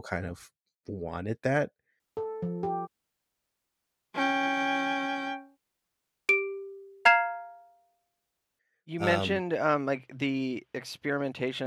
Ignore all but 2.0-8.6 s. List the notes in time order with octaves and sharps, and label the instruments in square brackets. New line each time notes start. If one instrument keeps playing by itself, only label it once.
[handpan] A4
F3
G4
[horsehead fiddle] C#4 G5
[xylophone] G4 D7
F5 A#5 F6 G#6 C7 E7